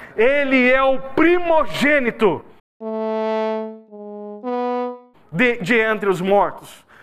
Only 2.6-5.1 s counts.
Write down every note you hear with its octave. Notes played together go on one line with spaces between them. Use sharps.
A3
G#3
B3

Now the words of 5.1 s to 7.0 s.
de, de entre os mortos.